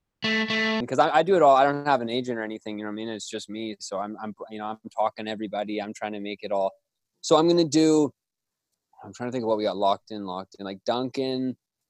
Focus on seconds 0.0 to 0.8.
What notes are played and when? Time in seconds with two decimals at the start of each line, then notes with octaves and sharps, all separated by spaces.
0.24 A3
0.50 A3